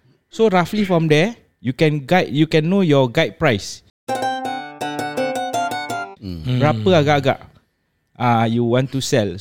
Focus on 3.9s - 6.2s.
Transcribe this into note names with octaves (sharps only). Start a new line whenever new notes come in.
C4 G5
F#5
G5
D3 F#5
D3 F#5
F#5
C4 F#5
F#5
D3 F5
F#5
G3 F5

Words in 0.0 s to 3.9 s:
So roughly from there, you can guide you can know your guide price.